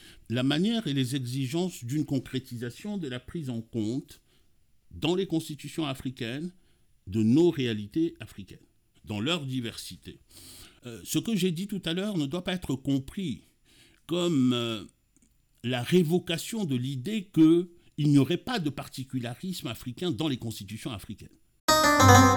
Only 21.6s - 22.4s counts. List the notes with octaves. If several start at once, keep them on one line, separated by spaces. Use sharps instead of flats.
D#4
D4
G2 C4
B3
C4